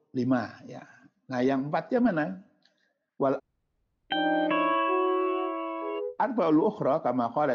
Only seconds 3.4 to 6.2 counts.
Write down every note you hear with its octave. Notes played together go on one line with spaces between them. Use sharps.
F3 D4 D#4 G5
E4 C#5
F#4
G#4 B4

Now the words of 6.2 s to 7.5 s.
arba'ul ukhra kama qala